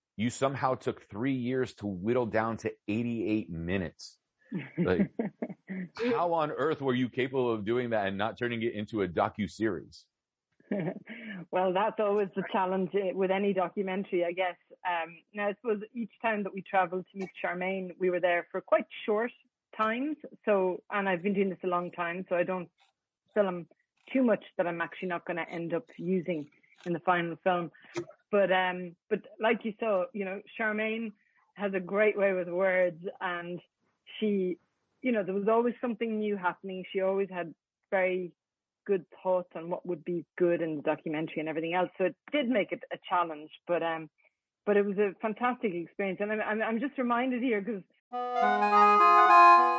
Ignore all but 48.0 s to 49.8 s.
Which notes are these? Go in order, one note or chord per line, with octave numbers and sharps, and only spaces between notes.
B3
F5
G#3 F#5
G#5
G#4 A#5
G#5
F4 G#5
F#5
F4 G#5
B3